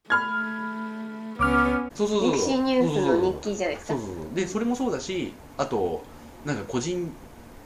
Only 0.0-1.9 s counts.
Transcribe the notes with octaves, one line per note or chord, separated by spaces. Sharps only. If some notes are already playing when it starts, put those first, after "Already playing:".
A3 B5 F6 G#6
C#2 B3 C#4 D6 F6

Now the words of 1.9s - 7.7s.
そうそうそうミクシーニュースの日記じゃないですか。そうそうでそれもそうだしあとなんか個人